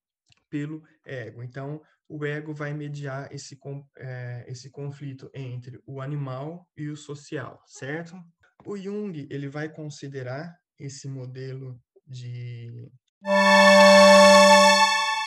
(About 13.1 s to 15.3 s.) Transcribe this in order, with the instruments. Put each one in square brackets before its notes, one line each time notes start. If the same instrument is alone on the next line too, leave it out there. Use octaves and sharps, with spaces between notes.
[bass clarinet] G3 [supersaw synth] A5 C#6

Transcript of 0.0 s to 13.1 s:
pelo ego. Então, o ego vai mediar esse, é, esse conflito entre o animal e o social, certo? O Jung ele vai considerar esse modelo de